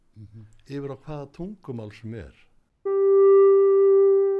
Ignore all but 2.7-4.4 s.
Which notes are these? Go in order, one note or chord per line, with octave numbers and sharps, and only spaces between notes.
G4